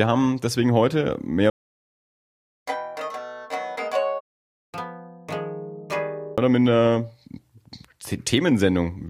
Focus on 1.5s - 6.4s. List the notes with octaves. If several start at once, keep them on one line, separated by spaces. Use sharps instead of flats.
B2 E3 B4 G5
D#3 A3 D#5
B2 A3
D#3 E3 F#3 B3
G#3 A#3 B3 D#4
G#3 F#4 B4 C#5
F3 B3
D#3 F3 G#3
D#3 G3 B3 F#4 G#4 B4